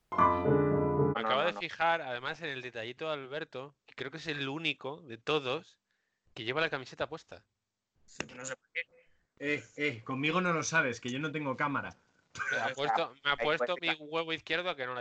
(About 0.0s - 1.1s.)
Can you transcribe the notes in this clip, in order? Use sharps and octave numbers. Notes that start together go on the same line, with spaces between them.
C6
F2 B5 D6
D3 G#3 D4
F2
D3 G#3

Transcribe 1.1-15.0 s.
Me no, acabo no, de no. fijar, además, en el detallito de Alberto, que creo que es el único de todos que lleva la camiseta puesta. No sé por qué. Eh, eh, conmigo no lo sabes, que yo no tengo cámara. Me ha puesto, me ha ahí puesto puede mi huevo izquierdo a que no la